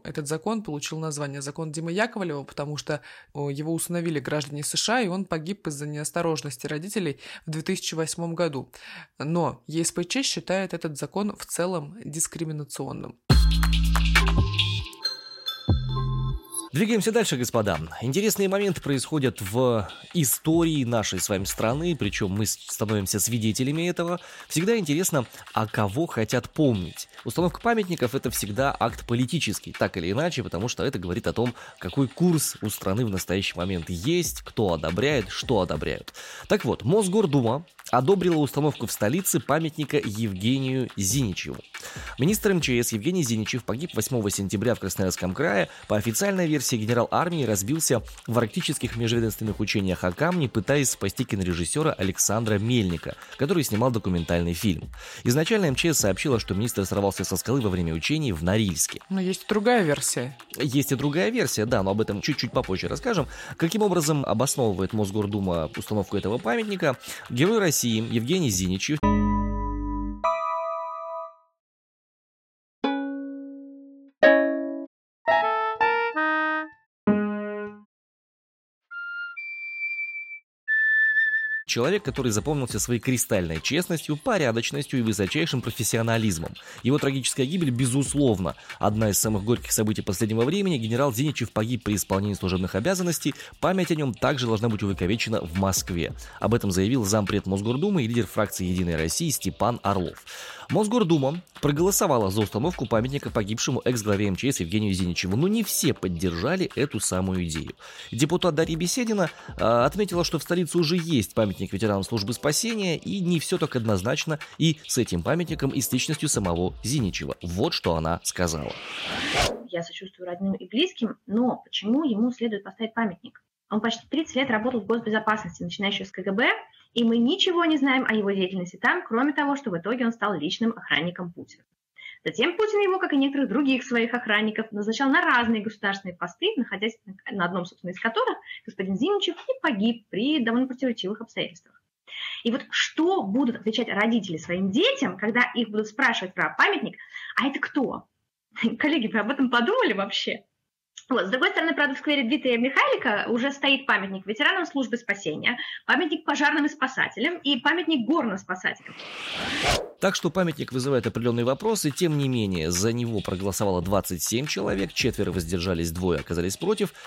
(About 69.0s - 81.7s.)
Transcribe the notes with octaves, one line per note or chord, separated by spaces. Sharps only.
G1 G#3 D4 B5
E5 B5 D6 D#6
C#4 B4
C#4 E4 C#5 D#5
E5 G#5 A#5
A4
A#4 A5
D#4
G#3
F6
D7
A6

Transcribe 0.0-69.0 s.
этот закон получил название «Закон Димы Яковлева», потому что его усыновили граждане США, и он погиб из-за неосторожности родителей в 2008 году. Но ЕСПЧ считает этот закон в целом дискриминационным. Двигаемся дальше, господа. Интересные моменты происходят в истории нашей с вами страны, причем мы становимся свидетелями этого. Всегда интересно, а кого хотят помнить. Установка памятников– это всегда акт политический, так или иначе, потому что это говорит о том, какой курс у страны в настоящий момент есть, кто одобряет, что одобряют. Так вот, Мосгордума одобрила установку в столице памятника Евгению Зиничеву. Министр МЧС Евгений Зиничев погиб 8 сентября в Красноярском крае. По официальной версии версии генерал армии разбился в арктических межведомственных учениях о камне, пытаясь спасти кинорежиссера Александра Мельника, который снимал документальный фильм. Изначально МЧС сообщила, что министр сорвался со скалы во время учений в Норильске. Но есть другая версия. Есть и другая версия, да, но об этом чуть-чуть попозже расскажем. Каким образом обосновывает Мосгордума установку этого памятника? Герой России Евгений Зиничев,